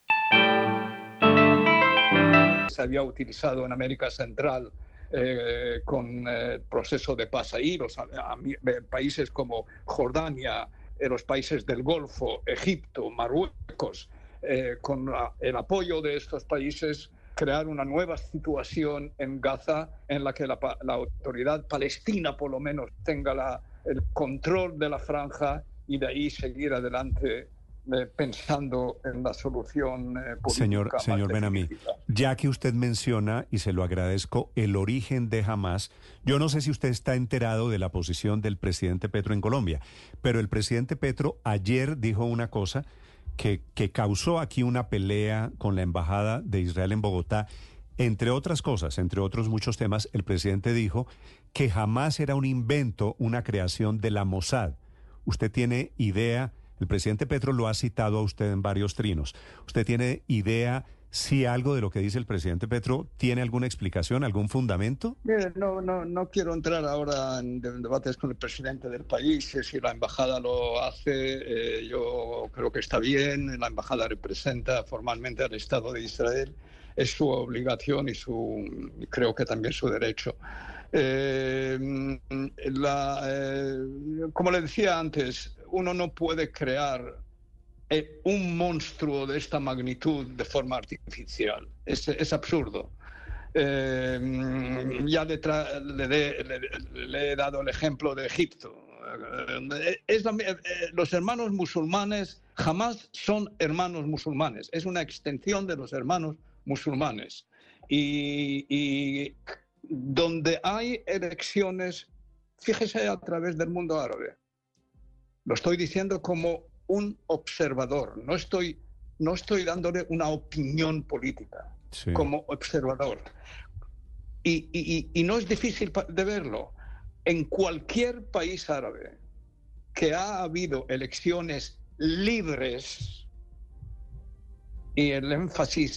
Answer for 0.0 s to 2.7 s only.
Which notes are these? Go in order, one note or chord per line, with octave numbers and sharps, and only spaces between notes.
A5
A2 G3 G5
G2 D3 A3 E5
E5
E4
C5
G5
G2 E3 G3
E5